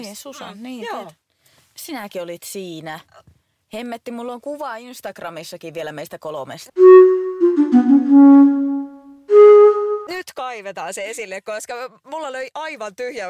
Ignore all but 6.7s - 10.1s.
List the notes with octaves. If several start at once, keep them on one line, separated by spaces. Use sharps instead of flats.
F#4
F4
D4
B3
C#4
C#4
G#4